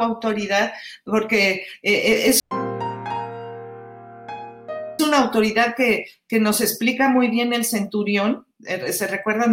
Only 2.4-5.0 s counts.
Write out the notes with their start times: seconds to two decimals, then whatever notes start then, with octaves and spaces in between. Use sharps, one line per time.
2.51 A#2 G3 C4 C6
2.80 A#5
3.06 G#5
3.10 A#5
4.28 G#5
4.68 D#5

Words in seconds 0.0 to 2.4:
autoridad porque eh, es